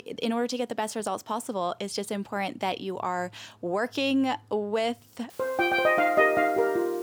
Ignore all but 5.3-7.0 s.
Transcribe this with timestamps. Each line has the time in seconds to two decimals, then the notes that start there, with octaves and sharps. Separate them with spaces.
5.40 C5
5.59 F4 G5
5.72 G5
5.78 C5
5.85 D#5
5.98 D#4 F5
6.17 G4 A#4 D#5
6.37 D#4 F5
6.56 G4 A#4
6.76 F4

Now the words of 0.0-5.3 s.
in order to get the best results possible, it's just important that you are working with